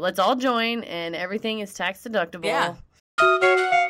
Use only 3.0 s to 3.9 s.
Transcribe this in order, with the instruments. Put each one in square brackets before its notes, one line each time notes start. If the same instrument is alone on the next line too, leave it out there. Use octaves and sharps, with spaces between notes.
[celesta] F#4 E5 F6 [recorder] D#6
[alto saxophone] F#4 [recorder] C#5 [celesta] F6 C7
[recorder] F#5
[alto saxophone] F5 [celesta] C#7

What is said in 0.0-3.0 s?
Let's all join, and everything is tax deductible. Yeah.